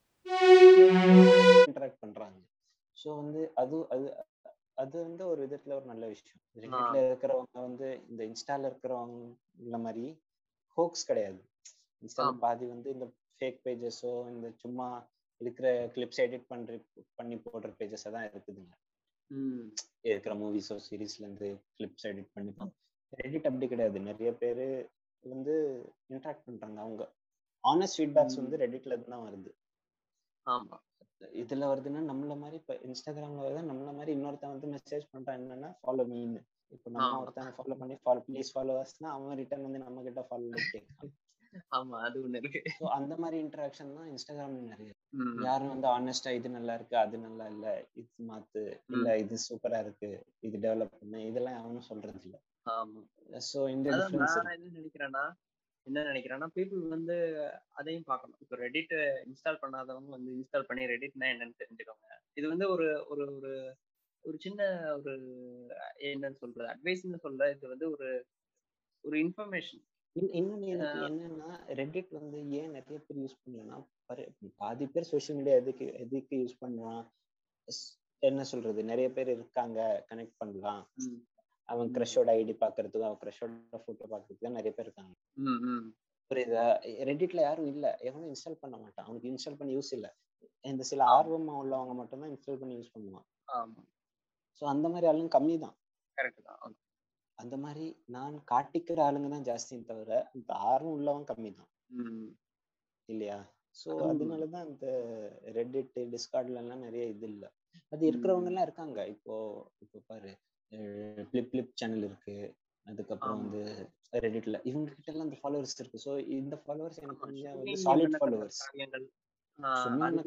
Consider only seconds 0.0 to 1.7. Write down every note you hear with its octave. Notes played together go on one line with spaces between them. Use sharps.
F#4
F#3
B4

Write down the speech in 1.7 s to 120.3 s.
இன்டராக்ட் பண்றாங்க. ஸோ வந்து அது அது அது வந்து ஒரு விதத்துல ஒரு நல்ல விஷயம். ரெட்டிட்ல இருக்கிறவங்க வந்து இந்த இன்ஸ்டால இருக்கிறவங்க மாதிரி ஹோக்ஸ் கிடையாது. இன்ஸ்டால. பாதி வந்து இந்த ஃபேக் பேஜஸோ இந்த சும்மா இருக்கிற கிளிப்ஸ் எடிட் பண்ற பண்ணி போடுற பேஜஸ் தான் இருக்குதுங்க இருக்கிற மூவிஸோ சீரீஸ்ல இருந்து கிளிப்ஸ் எடிட் பண்ணி ரெடிட் அப்படி கிடையாது. நிறைய பேரு வந்து இன்ட்ராக்ட் பண்றாங்க அவங்க. Honest feedbacks. வந்து ரெடிட்ல இருந்து தான் வருது. ஆமா. இதுல வருதுன்னா நம்மள மாதிரி இப்ப இன்ஸ்டாகிராம்ல வருது நம்மள மாதிரி இன்னொருத்தன் வந்து மெசேஜ் பண்றான் என்னன்னா ஃபாலோ மீன்னு இப்ப நம்ம. ஒருத்தனை ஃபாலோ பண்ணி ஃபாலோ ப்ளீஸ் ஃபாலோவர்ஸ்னா அவன் ரிட்டர்ன் வந்து நம்ம கிட்ட ஃபாலோ கேட்கறான். ஆமா அது ஒண்ணு இருக்கு. ஸோ அந்த மாதிரி இன்டராக்ஷன் தான் இன்ஸ்டாகிராம்ல நிறைய. யாரும் வந்து ஆனஸ்டா இது நல்லா இருக்கு அது நல்லா இல்ல இது மாத்து இல்ல இது சூப்பரா இருக்கு இது டெவலப் பண்ணு இதெல்லாம் அவனும் சொல்றது இல்ல ஆமா. ஸோ இந்த நான் என்ன நினைக்கிறேன்னா என்ன நினைக்கிறேன்னா பீப்புள் வந்து அதையும் பார்க்கணும். இப்போ ரெடிட் இன்ஸ்டால் பண்ணாதவங்க வந்து இன்ஸ்டால் பண்ணி ரெடிட்னா என்னன்னு தெரிஞ்சுக்கோங்க. இது வந்து ஒரு ஒரு ஒரு ஒரு சின்ன ஒரு என்னன்னு சொல்றது அட்வைஸ்னு சொல்ற இது வந்து ஒரு ஒரு இன்ஃபர்மேஷன் எனக்கு என்னன்னா ரெடிட் வந்து ஏன் நிறைய பேர் யூஸ் பண்ணலன்னா பாரு, பாதி பேர் சோஷியல் மீடியா எதுக்கு எதுக்கு யூஸ் ஸ்- என்ன சொல்றது? நிறைய பேர் இருக்காங்க கனெக்ட் பண்ணலாம். அவன். க்ரஷோட ஐடி பாக்குறதுக்கு அவன் க்ரஷோட போட்டோ பாக்குறதுக்கு தான் நிறைய பேர் இருக்காங்க. புரியுதா? ரெடிட்ல யாரும் இல்ல. எவனும் இன்ஸ்டால் பண்ண மாட்டான். அவனுக்கு இன்ஸ்டால் பண்ணி யூஸ் இல்ல. இந்த சில. ஆர்வமா உள்ளவங்க மட்டும் தான் இன்ஸ்டால் பண்ணி யூஸ் பண்ணுவான். ஸோ அந்த மாதிரி ஆளுங்க கம்மி தான். அந்த மாதிரி நான் காட்டிக்கிற ஆளுங்க தான் ஜாஸ்தியும் தவிர இந்த ஆர்வம் உள்ளவன் கம்மி தான். இல்லையா? ஸோ உண்மை. அதனாலதான் இந்த ரெடிட் டிஸ்கார்ட்ல எல்லாம் நிறைய இது இல்ல. அது இருக்கிறவங்க எல்லாம் இருக்காங்க. இப்போ இப்போ பாரு. பிளிப் பிளிப் சேனல் இருக்கு அதுக்கப்புறம். வந்து ரெடிட்ல இவங்க கிட்ட எல்லாம் இந்த ஃபாலோவர்ஸ் இருக்கு ஸோ இந்த ஃபாலோவர்ஸ் எனக்கு கொஞ்சம் சுமி வந்து சாலிட் ஃபாலோவர்ஸ் கூட